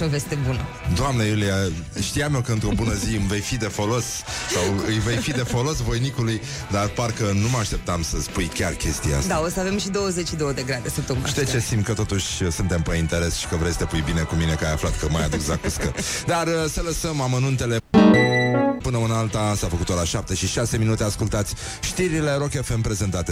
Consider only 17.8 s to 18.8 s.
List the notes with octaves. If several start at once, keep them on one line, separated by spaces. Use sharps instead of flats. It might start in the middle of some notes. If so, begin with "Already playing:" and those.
G3 A3 D#4
B2 B6
C#4